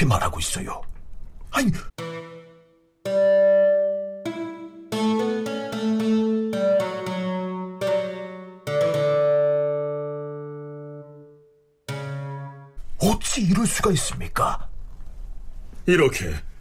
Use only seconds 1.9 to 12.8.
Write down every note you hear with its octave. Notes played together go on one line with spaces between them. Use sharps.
E3
G3
E4
A3
B3
C#4
A3
A3
G3
F#3
F#3
G3
F#3
D3
E3
D3
C#3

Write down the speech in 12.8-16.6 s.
어찌 이럴 수가 있습니까? 이렇게